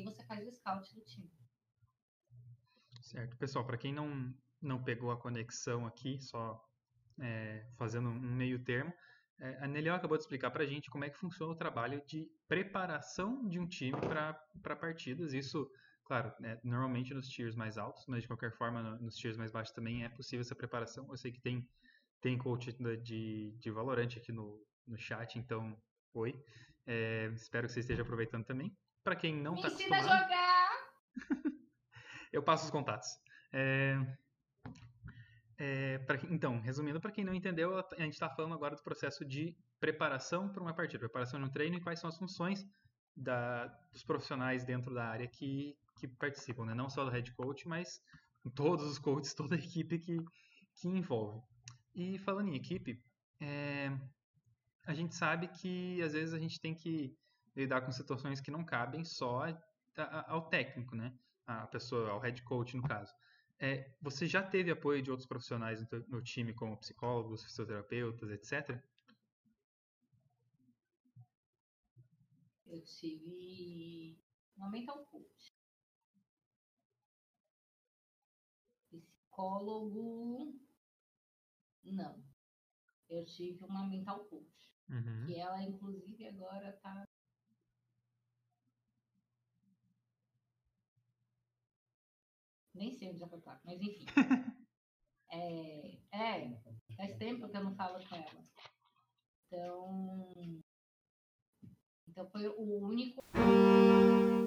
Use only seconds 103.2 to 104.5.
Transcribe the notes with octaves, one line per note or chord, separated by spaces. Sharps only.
G3 A#3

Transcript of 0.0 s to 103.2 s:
você faz o scout do time. Certo. Pessoal, para quem não, não pegou a conexão aqui, só é, fazendo um meio termo, é, a Neliel acabou de explicar para a gente como é que funciona o trabalho de preparação de um time para partidas. Isso, claro, é, normalmente nos tiers mais altos, mas de qualquer forma no, nos tiers mais baixos também é possível essa preparação. Eu sei que tem, tem coach de, de Valorant aqui no, no chat, então, oi. É, espero que você esteja aproveitando também. Para quem não está acostumado... ensina a jogar! eu passo os contatos. É, é, pra, então, resumindo, para quem não entendeu, a gente está falando agora do processo de preparação para uma partida, preparação no treino e quais são as funções da, dos profissionais dentro da área que, que participam, né? não só do head coach, mas todos os coaches, toda a equipe que, que envolve. E falando em equipe, é, a gente sabe que às vezes a gente tem que lidar com situações que não cabem só ao técnico, né? A pessoa, ao head coach no caso. É, você já teve apoio de outros profissionais no, time, como psicólogos, fisioterapeutas, etc? Eu tive uma mental coach. Psicólogo, não. Eu tive uma mental coach. Uhum. E ela, inclusive, agora está Nem sei onde já foi pago, mas enfim. é, é, faz tempo que eu não falo com ela. Então, então foi o único,